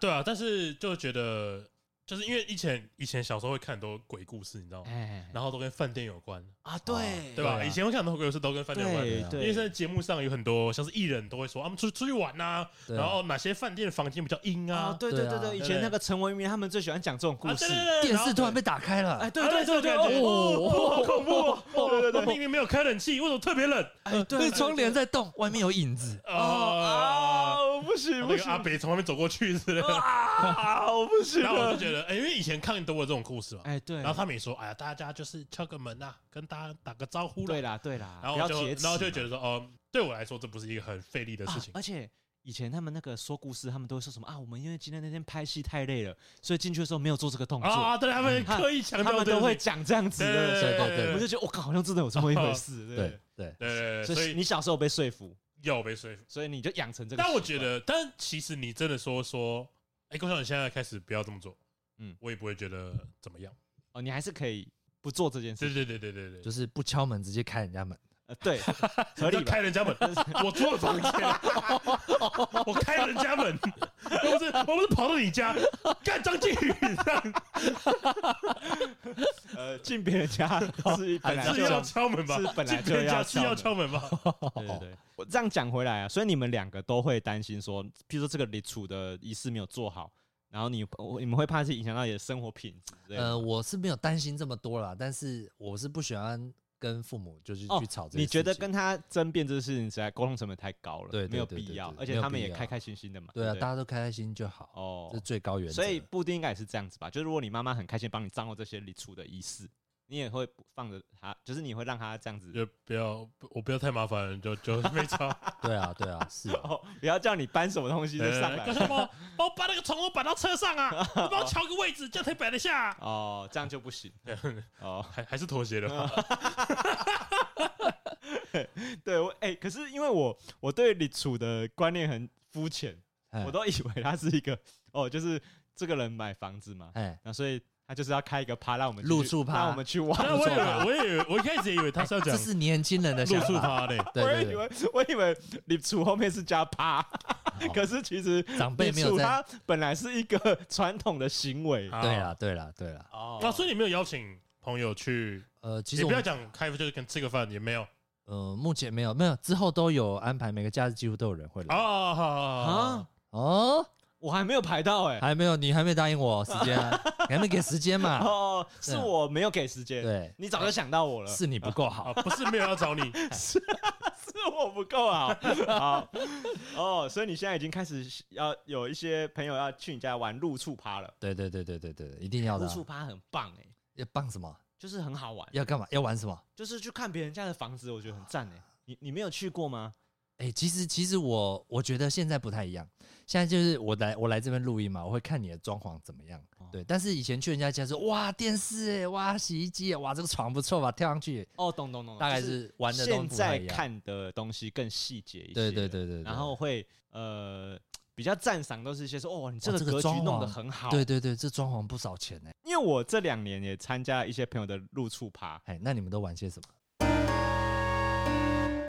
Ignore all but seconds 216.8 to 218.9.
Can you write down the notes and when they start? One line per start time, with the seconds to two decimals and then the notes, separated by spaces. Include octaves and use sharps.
217.01 C2 A2 D4 D#4 A#4 G5 A5
217.28 G#4 C#5 A#5
218.26 D4